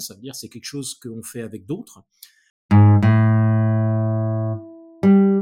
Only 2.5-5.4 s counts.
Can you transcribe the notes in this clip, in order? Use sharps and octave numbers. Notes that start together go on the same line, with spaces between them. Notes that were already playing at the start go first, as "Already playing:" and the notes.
G#2
A2
G3